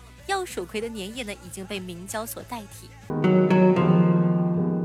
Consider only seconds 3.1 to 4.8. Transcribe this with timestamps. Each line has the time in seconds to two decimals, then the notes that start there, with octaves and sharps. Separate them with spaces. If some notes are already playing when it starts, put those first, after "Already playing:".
Already playing: D#2 D#3 G#3 B3
3.24 F#3
3.50 F#3
3.76 D#2 D#3 F3 G#3 B3
4.56 D#2 D#3 G#3 B3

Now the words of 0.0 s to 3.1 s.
药蜀葵的粘液呢已经被明胶所代替。